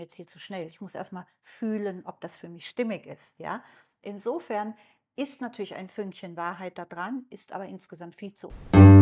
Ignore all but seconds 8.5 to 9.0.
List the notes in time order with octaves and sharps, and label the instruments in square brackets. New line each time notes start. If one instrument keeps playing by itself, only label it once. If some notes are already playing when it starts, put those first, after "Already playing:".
[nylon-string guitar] G2